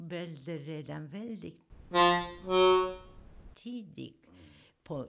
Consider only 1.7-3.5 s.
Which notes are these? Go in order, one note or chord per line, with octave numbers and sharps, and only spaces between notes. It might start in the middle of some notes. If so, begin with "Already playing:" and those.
F3
F#3